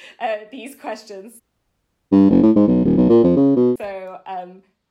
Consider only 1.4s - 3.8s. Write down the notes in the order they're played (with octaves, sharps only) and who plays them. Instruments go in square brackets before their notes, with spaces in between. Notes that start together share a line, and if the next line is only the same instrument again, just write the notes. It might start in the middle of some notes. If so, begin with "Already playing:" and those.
[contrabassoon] G2
F#1
A2
G#2
B1
D#1
B1
A#2
F2
C#3
B2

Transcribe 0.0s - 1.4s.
uh, these questions.